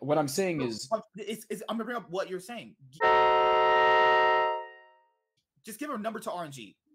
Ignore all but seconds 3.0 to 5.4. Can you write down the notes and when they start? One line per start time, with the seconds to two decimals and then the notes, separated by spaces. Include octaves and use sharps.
3.02 F#4 A4 C5 D#5 A#5